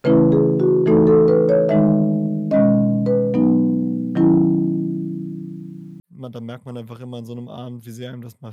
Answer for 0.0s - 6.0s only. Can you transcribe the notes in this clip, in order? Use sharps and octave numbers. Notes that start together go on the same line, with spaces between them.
C#3 E3 A3 C#4 E4 B4
G#4
F#4
E3 A3 D#4 A4
A4
B4
C#5
D#3 G#3 D#4 E5
B2 G#3 C#4 D#5
B4
F#3 B3 D#4
D#3 F#3 C#4 E4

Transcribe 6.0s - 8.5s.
man, da merkt man einfach immer an so einem Abend, wie sehr einem das mal